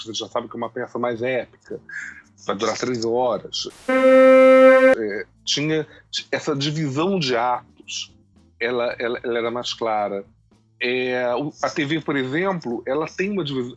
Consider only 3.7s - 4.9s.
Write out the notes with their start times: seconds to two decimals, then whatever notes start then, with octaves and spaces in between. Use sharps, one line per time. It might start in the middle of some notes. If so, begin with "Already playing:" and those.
3.89 C4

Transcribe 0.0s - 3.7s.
Você já sabe que é uma peça mais épica. Vai durar três horas.